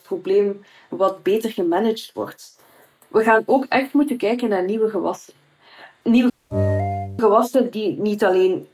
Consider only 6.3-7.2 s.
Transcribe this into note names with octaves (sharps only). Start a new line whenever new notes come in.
G2 D#5
F5